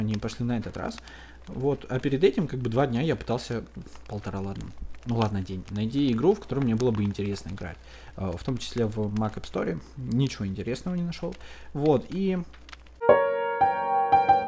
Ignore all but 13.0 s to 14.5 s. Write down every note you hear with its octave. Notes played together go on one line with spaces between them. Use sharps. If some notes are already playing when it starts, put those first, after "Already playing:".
Already playing: A#4
C#5
G5
G5
G5